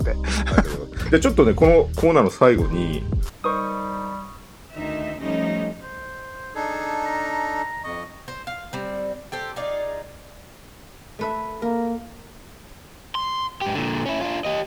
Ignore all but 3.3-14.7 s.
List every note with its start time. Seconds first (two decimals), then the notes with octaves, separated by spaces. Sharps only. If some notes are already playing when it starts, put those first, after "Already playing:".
3.44 G3 D#4 A#4 C5 C#6 D#6
4.72 D2 D#3 D#4 E5
5.19 F3 G3 A3 C#4 D#4
5.82 C5
6.55 D4 D#4 G#4 A4
7.06 A#5
7.84 F2 D#5 C#6
8.28 C5
8.47 F5
8.73 G3 C4
9.32 G4 A4 C5
9.56 D#4 F4 G#4 D5
11.19 A3 B4 E5
11.62 A#3 A#4
13.15 C6
13.61 G#2 G4
13.75 A#2 D3
14.06 C#4 E4
14.21 D4 F4
14.45 G4 D#5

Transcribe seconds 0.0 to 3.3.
じゃあちょっとね、このコーナーの最後に、